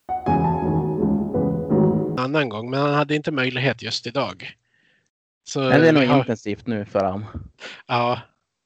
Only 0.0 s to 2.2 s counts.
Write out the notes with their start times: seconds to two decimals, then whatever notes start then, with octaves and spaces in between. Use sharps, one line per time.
0.09 F#5
0.26 E1 E2 C#3 G#3 G#5
0.44 A5
0.62 E1 E2 D#3
0.97 C#2 C#3 G#3
1.34 E2 C#3 G#3 B4
1.69 A1 G#2 D#3 F#3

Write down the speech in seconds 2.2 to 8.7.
annan gång. Men han hade inte möjlighet just idag. Så Men det är nog har, intensivt nu för han. ja,